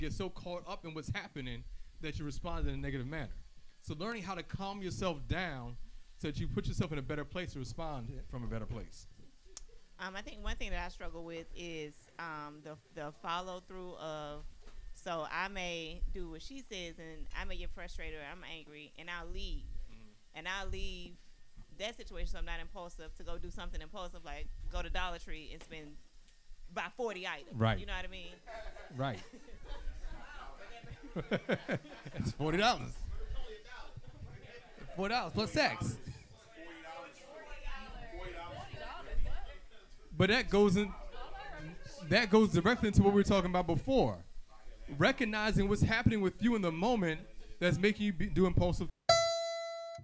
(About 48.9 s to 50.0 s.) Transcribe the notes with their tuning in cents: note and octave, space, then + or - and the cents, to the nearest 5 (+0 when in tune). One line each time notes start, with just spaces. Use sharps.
E5 +25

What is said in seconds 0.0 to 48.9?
get so caught up in what's happening that you respond in a negative manner. So learning how to calm yourself down so that you put yourself in a better place to respond from a better place. Um, I think one thing that I struggle with is um, the the follow through of. So I may do what she says, and I may get frustrated or I'm angry, and I'll leave, and I'll leave that situation. So I'm not impulsive to go do something impulsive, like go to Dollar Tree and spend buy 40 items. Right. You know what I mean? Right. it's forty dollars. Forty dollars plus tax. But that goes in. That goes directly into what we were talking about before. Recognizing what's happening with you in the moment that's making you be, do impulsive